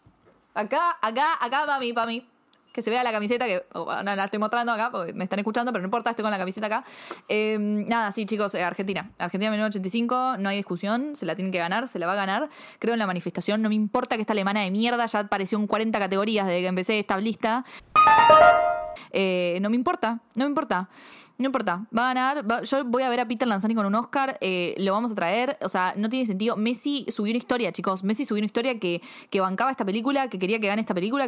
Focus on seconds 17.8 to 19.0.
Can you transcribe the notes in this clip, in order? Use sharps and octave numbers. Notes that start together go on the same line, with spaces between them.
D#6
A5
A#5
D#5
F5